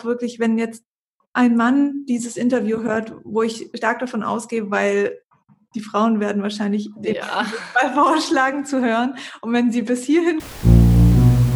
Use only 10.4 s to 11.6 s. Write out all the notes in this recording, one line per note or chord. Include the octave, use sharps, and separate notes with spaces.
A#1
B2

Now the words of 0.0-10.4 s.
wirklich, wenn jetzt ein Mann dieses Interview hört, wo ich stark davon ausgehe, weil die Frauen werden wahrscheinlich den ja. vorschlagen zu hören. Und wenn sie bis hierhin